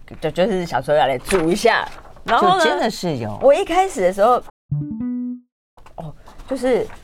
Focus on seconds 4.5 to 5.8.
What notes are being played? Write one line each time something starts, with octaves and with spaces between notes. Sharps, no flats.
D3
D4
A3
B3